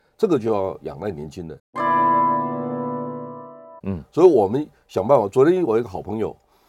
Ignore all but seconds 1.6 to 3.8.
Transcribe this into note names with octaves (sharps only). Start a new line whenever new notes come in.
A#2 D3 B3 E4 D5 C6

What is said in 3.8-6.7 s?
嗯，所以我们想办法。昨天我一个好朋友，